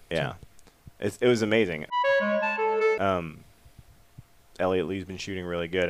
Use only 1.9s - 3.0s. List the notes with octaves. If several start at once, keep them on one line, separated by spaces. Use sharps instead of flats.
B5
C#5
G#3
A5
A4
A4